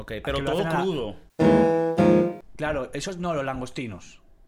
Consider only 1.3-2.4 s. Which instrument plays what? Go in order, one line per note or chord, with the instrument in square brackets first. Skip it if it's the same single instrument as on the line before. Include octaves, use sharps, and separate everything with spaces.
[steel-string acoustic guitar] D#2 D#3 G#3 [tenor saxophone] E3
[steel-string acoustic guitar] D#2 D#3 G#3 [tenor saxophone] F3